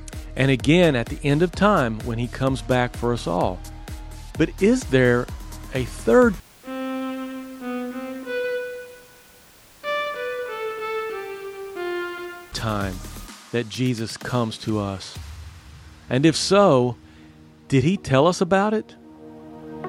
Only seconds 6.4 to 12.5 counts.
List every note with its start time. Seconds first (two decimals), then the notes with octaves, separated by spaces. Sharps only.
6.65 C4
7.61 B3
7.93 C4
8.26 B4
9.85 D5
10.17 B4
10.49 A4
10.80 A4
11.12 G4
11.76 F4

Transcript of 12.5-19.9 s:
time that Jesus comes to us? And if so, did he tell us about it?